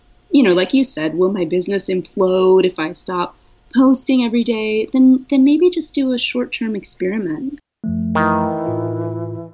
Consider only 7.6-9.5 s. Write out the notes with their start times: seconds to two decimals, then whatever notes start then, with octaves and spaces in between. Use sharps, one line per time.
7.84 F#2 F3 A3
8.15 D#3 E3
8.66 A2 F4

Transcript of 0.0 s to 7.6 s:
you know, like you said, will my business implode if I stop posting every day? Then, then maybe just do a short term experiment.